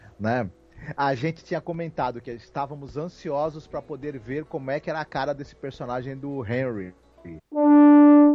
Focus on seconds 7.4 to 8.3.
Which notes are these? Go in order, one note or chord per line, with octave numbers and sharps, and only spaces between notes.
D4